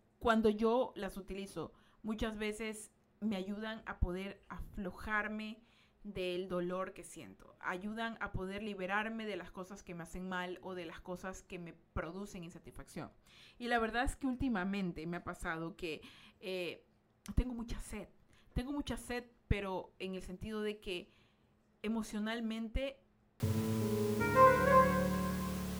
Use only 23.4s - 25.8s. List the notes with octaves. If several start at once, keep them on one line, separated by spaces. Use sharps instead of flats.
A2
G#3
D2 A#4
C5
B4
F#3
C#5
C5